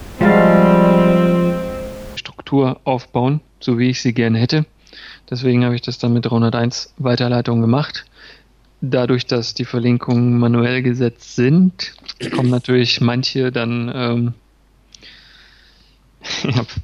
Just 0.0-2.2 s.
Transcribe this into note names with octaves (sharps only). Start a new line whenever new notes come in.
F3 G3 G#3 C4 F#4 F5 A5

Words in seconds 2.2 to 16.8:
Struktur aufbauen, so wie ich sie gerne hätte. Deswegen habe ich das dann mit 301 Weiterleitung gemacht. Dadurch, dass die Verlinkungen manuell gesetzt sind, kommen natürlich manche dann, ähm, ja,